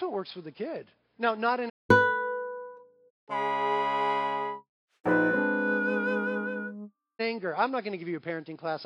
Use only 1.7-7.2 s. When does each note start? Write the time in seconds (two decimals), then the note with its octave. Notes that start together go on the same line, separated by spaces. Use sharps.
1.90 B4
3.31 C#3 G#3 G#4 B5
5.06 A#1 D#4 B4 C5 B5
5.33 G#3 C4 D4